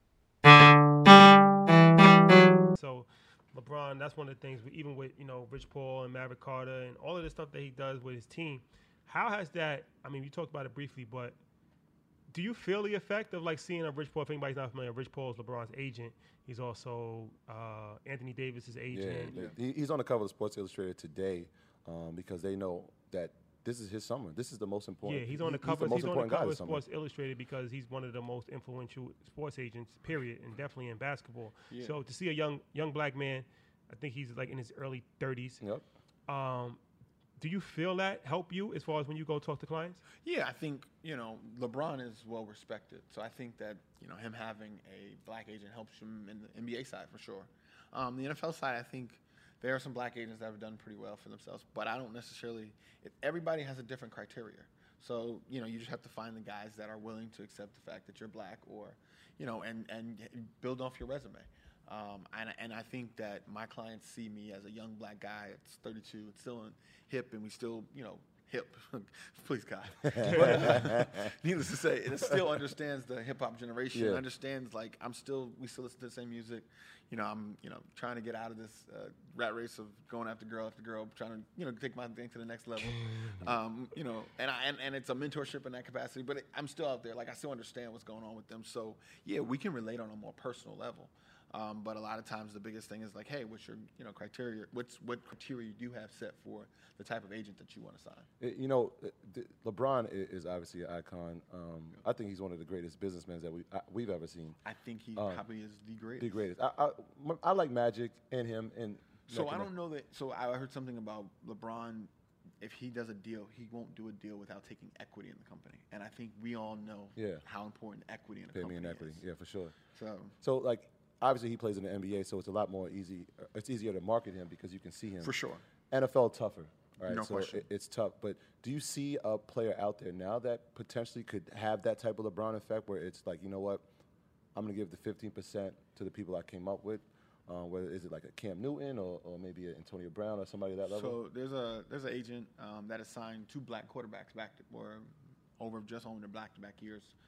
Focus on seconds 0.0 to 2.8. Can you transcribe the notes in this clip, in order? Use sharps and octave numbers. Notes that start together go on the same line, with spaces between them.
D3
G3
E3
G3
F#3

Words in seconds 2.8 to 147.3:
So LeBron, that's one of the things. We, even with you know Rich Paul and Maverick Carter and all of the stuff that he does with his team, how has that? I mean, you talked about it briefly, but do you feel the effect of like seeing a Rich Paul? If anybody's not familiar, Rich Paul is LeBron's agent. He's also uh, Anthony Davis's Yeah, agent. they- he- he's on the cover of Sports Illustrated today um, because they know that this is his summer. This is the most important. Yeah, he's on the cover. He's the He's, on the cover of this summer. Sports Illustrated because he's one of the most influential sports agents, period, and definitely in basketball. Yeah. So to see a young young black man, I think he's like in his early 30s. Yep. Um, do you feel that help you as far as when you go talk to clients? Yeah, I think you know LeBron is well respected, so I think that you know him having a black agent helps him in the NBA side for sure. Um, the NFL side, I think there are some black agents that have done pretty well for themselves, but I don't necessarily. Everybody has a different criteria, so you know you just have to find the guys that are willing to accept the fact that you're black, or you know, and and build off your resume. Um, and, and I think that my clients see me as a young black guy. It's 32, it's still hip, and we still, you know, hip. Please God. But, needless to say, it still understands the hip hop generation. Yeah. Understands like I'm still, we still listen to the same music. You know, I'm, you know, trying to get out of this uh, rat race of going after girl after girl, trying to, you know, take my thing to the next level. um, you know, and I and, and it's a mentorship in that capacity. But it, I'm still out there. Like I still understand what's going on with them. So yeah, we can relate on a more personal level. Um, but a lot of times the biggest thing is like, hey, what's your you know criteria? What's what criteria do you have set for the type of agent that you want to sign? You know, LeBron is obviously an icon. Um, I think he's one of the greatest businessmen that we uh, we've ever seen. I think he Uh, probably is the greatest. The greatest. I, I, I like Magic and him. And So I don't know that. So I heard something about LeBron. If he does a deal, he won't do a deal without taking equity in the company. And I think we all know Yeah. how important equity in a Pay me company in equity. is. Yeah, for sure. So So like, obviously he plays in the NBA, so it's a lot more easy. It's easier to market him because you can see him. For sure. NFL tougher. Right, No so question. it- it's tough. But do you see a player out there now that potentially could have that type of LeBron effect, where it's like, you know what, I'm gonna give the 15% to the people I came up with. Uh, whether is it like a Cam Newton or, or maybe an Antonio Brown or somebody at that level? So there's a there's an agent um, that assigned two black quarterbacks back to, or over just over the back to back years.